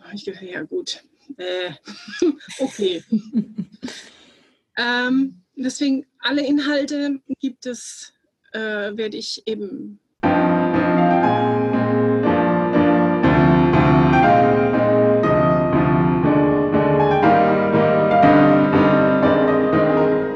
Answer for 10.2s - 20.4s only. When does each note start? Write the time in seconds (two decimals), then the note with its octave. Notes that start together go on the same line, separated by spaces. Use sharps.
10.23 G2 F3 C4 D#4 G5
10.73 G2 F3 C4 D#4
10.98 F5
11.11 G5
11.23 A#2 G#3 C4 G#5
11.73 A#2 G#3 C4
12.23 G2 F3 A#3 D4
12.73 G2 F3 A#3 D4
13.23 D2 C3 F3 C4
13.73 D2 C3 F3 C4
14.13 G5
14.23 A#2 G#3 C4 D#4 F5
14.73 A#2 G#3 C4 D#4
15.23 D2 C3 F3 D#5
15.72 D2 C3 F3
16.23 D#2 D3 G#3 D4
16.72 D#2 D3 G#3 D4
17.00 G#5
17.11 G5
17.22 G#2 D#3 G3 A#3 D#4 F5
17.73 G#2 D#3 G3 A#3 D#4
18.11 F5
18.22 G2 D3 G3 C4 D#4 D#5
18.72 G2 D3 G3 C4 D#4
19.23 G2 D#3 G#3 C4 D5
19.48 D#5
19.72 G2 D#3 G#3 C4 D#5
19.90 G#4
19.97 A#4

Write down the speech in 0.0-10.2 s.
Ich dachte, ja gut, äh, okay. ähm, deswegen alle Inhalte gibt es, äh, werde ich eben